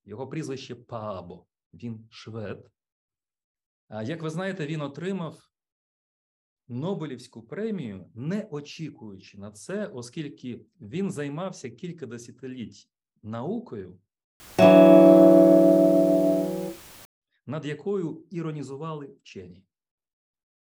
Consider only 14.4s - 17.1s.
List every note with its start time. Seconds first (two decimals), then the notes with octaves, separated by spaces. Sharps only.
14.59 E3 F#3 D4 E5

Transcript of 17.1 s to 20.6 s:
над якою іронізували вчені.